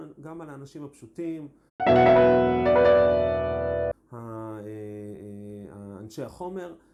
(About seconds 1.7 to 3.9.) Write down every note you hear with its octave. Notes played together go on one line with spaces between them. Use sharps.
F#5
E1 E2 B2 F#3 E5
F#5
E5
B4
D5
B4
D5